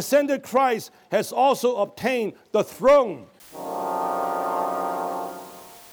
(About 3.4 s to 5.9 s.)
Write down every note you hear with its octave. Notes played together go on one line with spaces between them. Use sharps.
F#2 C3 D#3 F3 A3 D4